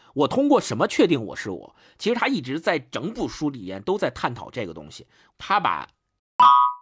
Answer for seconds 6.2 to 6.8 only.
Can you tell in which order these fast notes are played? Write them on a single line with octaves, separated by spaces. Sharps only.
B5 D#6 C#6